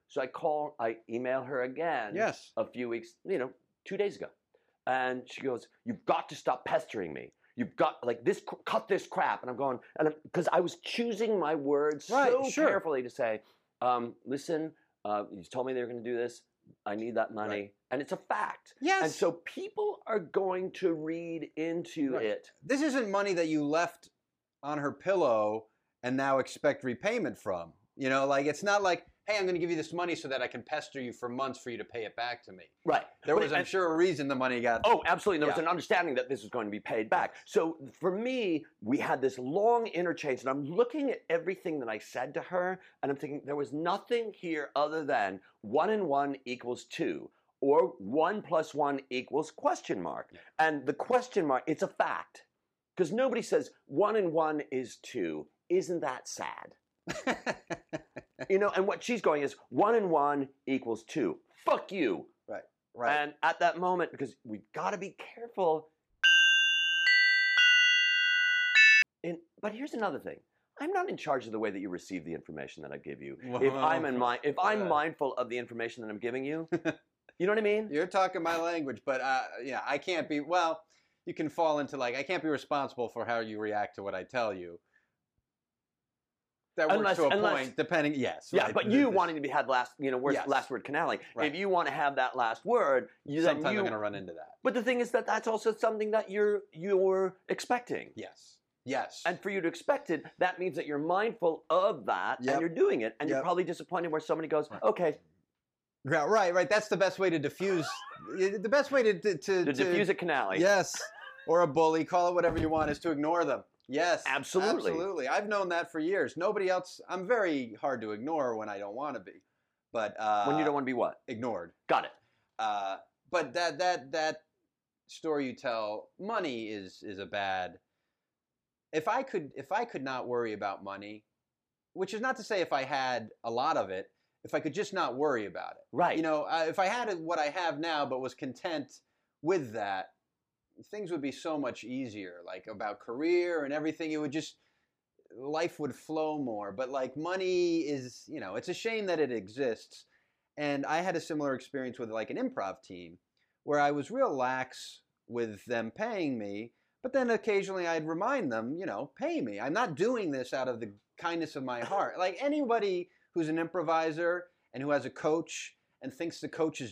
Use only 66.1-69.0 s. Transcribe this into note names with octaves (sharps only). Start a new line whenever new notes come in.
G6 F7 F#7
B6
F#6 F7
A6 C#7 E7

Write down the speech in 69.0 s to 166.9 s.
In, but here's another thing. I'm not in charge of the way that you receive the information that I give you. if I'm in my, if I'm mindful of the information that I'm giving you, you know what I mean? You're talking my language, but uh, yeah, I can't be. Well, you can fall into like I can't be responsible for how you react to what I tell you. That works Unless- to a unless- point, depending. Yes, Yeah, right. but you wanting to be had last, you know, where's Yes. last word canale? Right. If you want to have that last word, you then Sometimes you. I'm going to run into that. But the thing is that that's also something that you're you're expecting. Yes, yes. And for you to expect it, that means that you're mindful of that Yep. and you're doing it. And you're probably disappointed where somebody goes, Right. okay, Yeah, right, right. That's the best way to diffuse. the best way to to, to, to diffuse a canale. Yes, or a bully, call it whatever you want, is to ignore them. Yes, Absolutely. absolutely. I've known that for years. Nobody else. I'm very hard to ignore when I don't want to be, but uh, When you don't want to be what? ignored. Got it. Uh, but that that that story you tell, money is is a bad. If I could if I could not worry about money, which is not to say if I had a lot of it, if I could just not worry about it. Right. You know, uh, if I had what I have now, but was content with that, things would be so much easier. Like about career and everything, it would just life would flow more. But like money is, you know, it's a shame that it exists. And I had a similar experience with like an improv team where I was real lax with them paying me, but then occasionally I'd remind them, you know, pay me. I'm not doing this out of the kindness of my heart. Like anybody who's an improviser and who has a coach and thinks the coach is